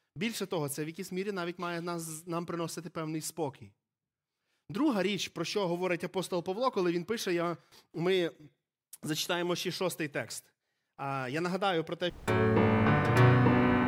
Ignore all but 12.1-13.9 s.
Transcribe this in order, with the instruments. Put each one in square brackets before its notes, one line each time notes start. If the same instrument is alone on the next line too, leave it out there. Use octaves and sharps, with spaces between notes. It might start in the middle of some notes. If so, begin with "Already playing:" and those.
[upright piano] F#2 [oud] A2
[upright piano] G1
D3
[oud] A#2
[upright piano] F#2 [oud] B2
[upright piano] G1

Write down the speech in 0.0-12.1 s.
Більше того, це в якійсь мірі навіть має нас, нам приносити певний спокій. Друга річ, про що говорить апостол Павло, коли він пише, я, ми зачитаємо ще шостий текст. А, Я нагадаю про те,